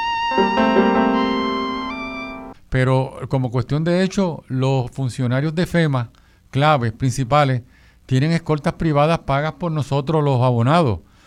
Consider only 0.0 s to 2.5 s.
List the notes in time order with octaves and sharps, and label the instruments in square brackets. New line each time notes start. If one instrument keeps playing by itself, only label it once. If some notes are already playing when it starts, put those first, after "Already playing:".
Already playing: [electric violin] A#5
[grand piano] C4
G3 A#3
A3 C4
G3 A#3
A3 C4
[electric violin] C6
D6